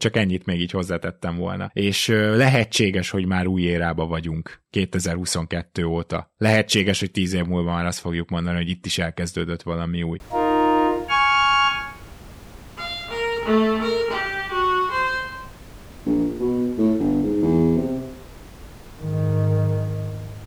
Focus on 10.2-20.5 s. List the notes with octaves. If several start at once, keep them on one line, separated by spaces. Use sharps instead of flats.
D#4 F4 A#4
G#5 C#6 F6
F5
A#4
A3
A#4
G4
F#4
C5
A#1
B2
A2
G1
G#2
E2
C3
G#2 D#3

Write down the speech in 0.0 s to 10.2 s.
Csak ennyit még így hozzátettem volna. És lehetséges, hogy már új érába vagyunk 2022 óta. Lehetséges, hogy 10 év múlva már azt fogjuk mondani, hogy itt is elkezdődött valami új.